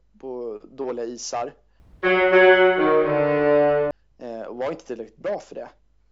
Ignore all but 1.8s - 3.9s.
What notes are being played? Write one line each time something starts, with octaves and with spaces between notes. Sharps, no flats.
F#3
F#3
D#3
D3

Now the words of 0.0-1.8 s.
på dåliga isar